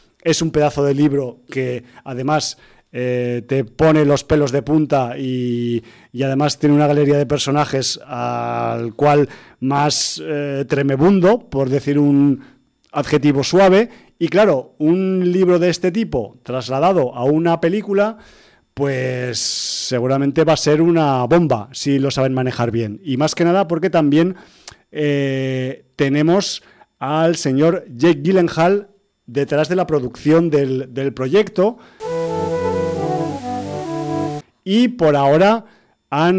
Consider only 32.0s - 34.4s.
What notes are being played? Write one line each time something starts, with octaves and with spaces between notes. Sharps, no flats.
A4
E3 B4
F#2 A4
F#2 B4
A4
E3 B4
D3 G4
E4
F#4
G2 E4
C#4
G2 B3
D3 D4
F#4
D3 E4
G2 E4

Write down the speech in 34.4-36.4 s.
y por ahora